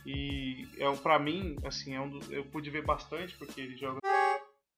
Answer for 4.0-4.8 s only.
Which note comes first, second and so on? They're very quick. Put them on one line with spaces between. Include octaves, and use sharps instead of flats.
G4 G#4 C#5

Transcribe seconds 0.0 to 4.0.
E é para mim, assim, é um do, eu pude ver bastante, porque ele joga